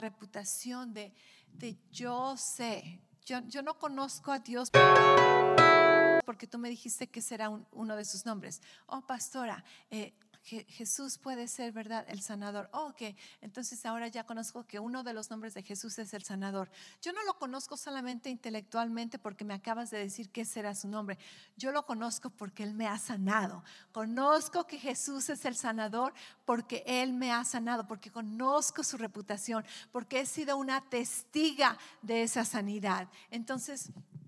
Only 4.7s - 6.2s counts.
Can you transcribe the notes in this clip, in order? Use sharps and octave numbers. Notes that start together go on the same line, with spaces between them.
C#3 F#3 A3 C#5
C#5
B4
E4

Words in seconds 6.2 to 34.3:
porque tú me dijiste que será uno de sus nombres. Oh, pastora, eh, Jesús puede ser, ¿verdad? El sanador. Oh, ok, entonces ahora ya conozco que uno de los nombres de Jesús es el sanador. Yo no lo conozco solamente intelectualmente porque me acabas de decir que será su nombre. Yo lo conozco porque Él me ha sanado. Conozco que Jesús es el sanador porque Él me ha sanado, porque conozco su reputación, porque he sido una testiga de esa sanidad. Entonces,